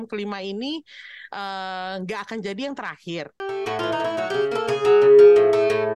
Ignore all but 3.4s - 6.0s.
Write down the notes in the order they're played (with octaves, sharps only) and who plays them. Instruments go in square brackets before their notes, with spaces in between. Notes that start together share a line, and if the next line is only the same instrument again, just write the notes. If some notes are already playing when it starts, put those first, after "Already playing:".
Already playing: [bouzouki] G4
A3
A2 F#4
E3 F4
D#4
A2 E4
F#3 F#4
C#3 G4
A#3 A4
C#3 G#4
F#3
C#3
F3
A2
A3
A2